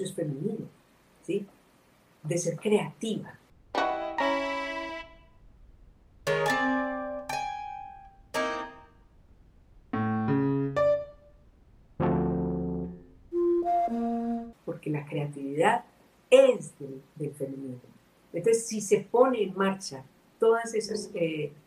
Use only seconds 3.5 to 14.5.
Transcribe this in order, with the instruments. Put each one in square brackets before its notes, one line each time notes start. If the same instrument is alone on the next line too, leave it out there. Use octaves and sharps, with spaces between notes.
[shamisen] G3 F#4 [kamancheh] E4 D#5
[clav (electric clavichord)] C#4 A#5 [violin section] E4 [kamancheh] B5
[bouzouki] D#3 G#3 A#4 C#5
C4 D5 G#5
G5 G#5
A#3 C4 D#4 E4
[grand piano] A2
C#3
D5
[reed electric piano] D2 F3 C4 F#4 A4
[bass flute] F4
F5
A#3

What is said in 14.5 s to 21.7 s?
porque la creatividad es del, femenino. Entonces, si se pone en marcha todas esas eh,